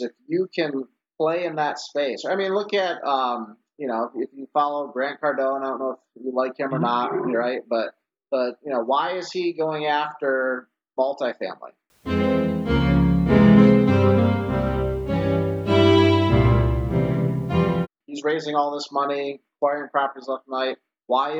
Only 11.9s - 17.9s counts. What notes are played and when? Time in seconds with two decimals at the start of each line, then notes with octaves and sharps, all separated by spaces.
12.05 F2 E3 G#3 C4
12.66 C#2 C#3 F3 A#3
13.26 F2 C3 E3 G#3 A#3
13.57 C4
13.86 G2 G3 C4
14.17 A#3
14.47 C2 C3 G3 C4
15.07 G2 E3 G3 C#4
15.67 G2 G3 E4
16.27 C2 A#2 G3
16.89 C#2 C3 E3 G3
17.48 F2 E3 G3 F4